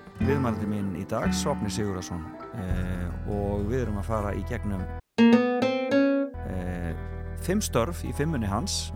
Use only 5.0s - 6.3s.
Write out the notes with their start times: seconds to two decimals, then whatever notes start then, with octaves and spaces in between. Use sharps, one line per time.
5.18 A#3
5.33 B3
5.62 C4
5.91 C#4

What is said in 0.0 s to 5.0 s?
viðmældi minn í dag, Svapni Sigurðarsson eh, og við erum að fara í gegnum